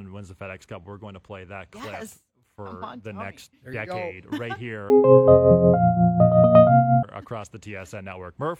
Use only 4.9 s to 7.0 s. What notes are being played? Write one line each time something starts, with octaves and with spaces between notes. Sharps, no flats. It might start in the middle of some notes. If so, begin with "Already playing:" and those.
Already playing: C4 G#4
C3 C5
F2 D#5
F3
A#2 F5
F3
A#2 D#5
D#5
A#3 D#5
D#5
C3 F5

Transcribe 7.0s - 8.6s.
across the TSN network. Murph,